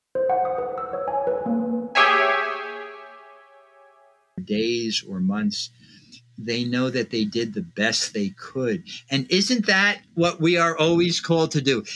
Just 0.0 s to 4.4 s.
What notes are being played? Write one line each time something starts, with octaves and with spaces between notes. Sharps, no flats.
C5
F#5
D#6
B4
E6
C#5
G#5
B4
A#3
G4 G#4 C#5 E5 G#5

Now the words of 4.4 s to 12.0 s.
days or months, they know that they did the best they could. And isn't that what we are always called to do?